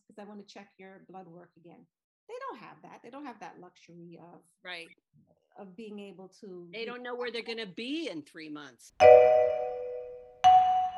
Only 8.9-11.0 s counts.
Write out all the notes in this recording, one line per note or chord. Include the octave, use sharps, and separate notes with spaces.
B4 D5 D#5 F#5
F#5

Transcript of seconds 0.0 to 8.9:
because I want to check your blood work again don't have that. They don't have that luxury of right. of being able to they don't know where they're going to be in three months.